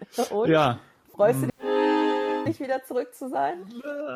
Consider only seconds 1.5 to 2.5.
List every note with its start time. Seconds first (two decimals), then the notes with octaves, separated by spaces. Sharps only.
1.61 C4 D#4 G#4 A5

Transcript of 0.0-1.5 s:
Und ja. Freust du hm.